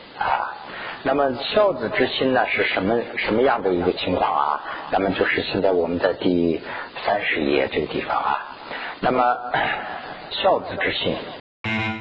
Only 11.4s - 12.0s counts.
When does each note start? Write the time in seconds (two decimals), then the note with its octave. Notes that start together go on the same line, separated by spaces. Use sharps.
11.65 A2
11.79 A2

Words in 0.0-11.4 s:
啊。那么孝子之心呢是什么什么样的一个情况啊？那么就是现在我们在第三十页这个地方啊。那么孝子之心，